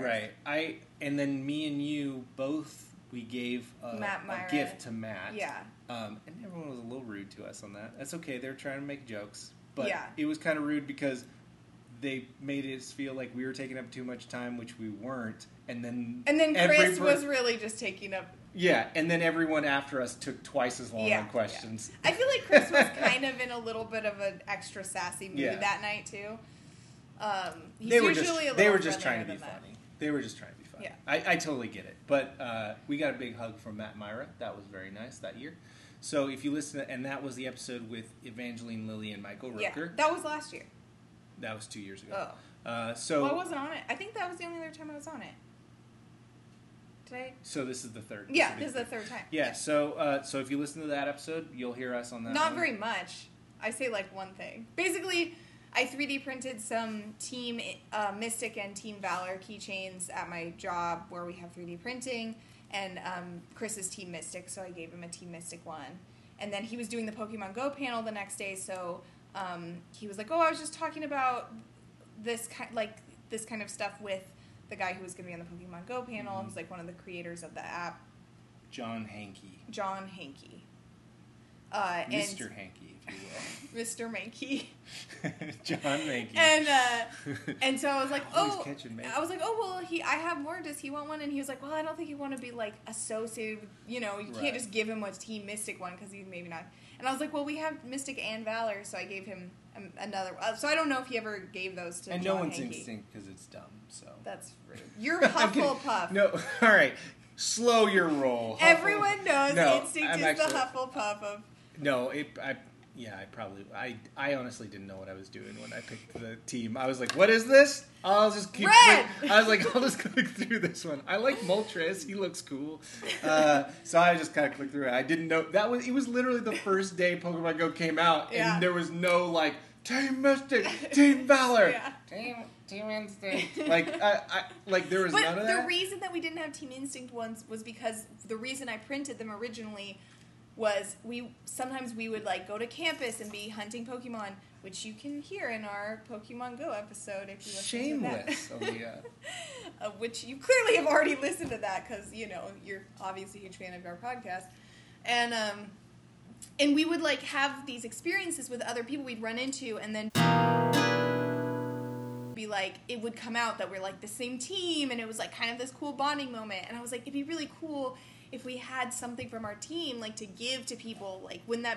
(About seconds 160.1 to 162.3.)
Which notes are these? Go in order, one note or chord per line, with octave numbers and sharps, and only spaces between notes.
B2 E3 A#3 D#4
D4 E4 G#4 B4